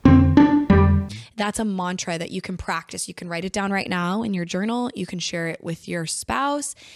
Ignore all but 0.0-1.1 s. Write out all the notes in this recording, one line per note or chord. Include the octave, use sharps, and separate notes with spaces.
F2 D3 C4
D4
F2 D3 G3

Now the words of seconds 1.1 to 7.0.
That's a mantra that you can practice. You can write it down right now in your journal. You can share it with your spouse.